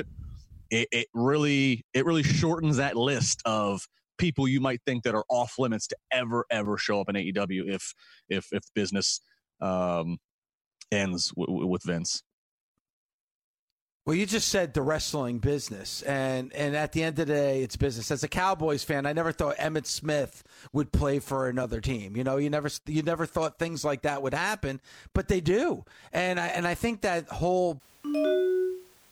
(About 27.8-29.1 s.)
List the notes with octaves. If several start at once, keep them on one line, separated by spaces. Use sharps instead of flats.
D4
D#5
F#4